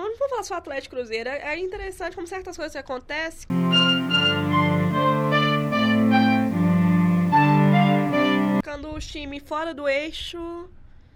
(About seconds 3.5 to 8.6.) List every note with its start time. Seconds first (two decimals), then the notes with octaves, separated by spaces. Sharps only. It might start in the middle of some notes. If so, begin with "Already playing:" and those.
Already playing: C3 F3 C4
3.73 F6
4.12 G2 D3 F3 D4 F6
4.52 C6
4.92 D3 A3 D4 C5
5.33 D5
5.72 A2 A3 C4 D5
6.12 G5
6.52 G2 F3 D4
7.32 D3 G3 D4 A5
7.73 F5
8.13 C3 G3 D4 D5